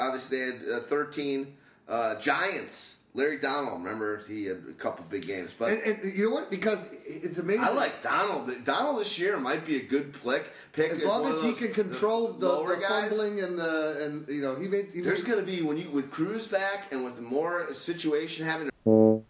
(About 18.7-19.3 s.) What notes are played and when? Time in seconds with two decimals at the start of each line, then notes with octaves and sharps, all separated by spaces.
18.86 A2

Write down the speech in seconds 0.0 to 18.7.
Obviously, they had uh, 13. Uh, Giants. Larry Donnell, remember he had a couple big games, but And, and you know what? Because it's amazing. I like Donnell. Donnell this year might be a good pick. Pick as long as he can control the, the fumbling and the and you know he made. He There's going to be when you with Cruz back and with more situation having